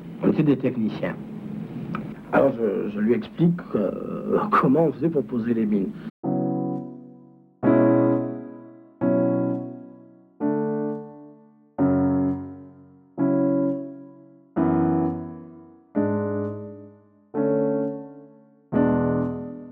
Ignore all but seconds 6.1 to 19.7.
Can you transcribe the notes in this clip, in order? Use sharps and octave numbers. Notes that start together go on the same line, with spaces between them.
C#3 F#3 B3 E4
B2 G#3 C#4 E4
B2 F#3 C#4 E4
D3 A3 D4
F#2 C#3 F#3
C#3 F#3 C#4 E4
F#2 E3 B3
G#2 G#3 D4
D3 A3 C#4
E2 B2 G#3 D4